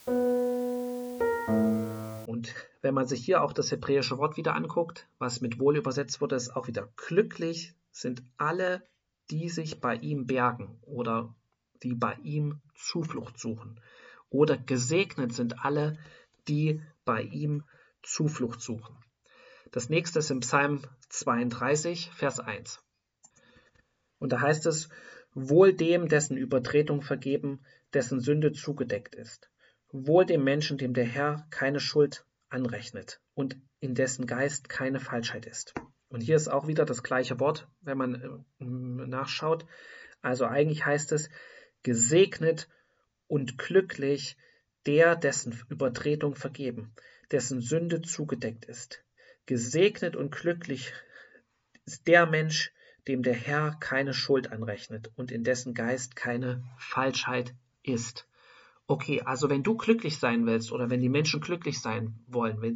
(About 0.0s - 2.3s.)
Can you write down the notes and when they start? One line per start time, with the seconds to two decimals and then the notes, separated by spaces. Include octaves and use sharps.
0.07 B3
1.20 A#4
1.48 A2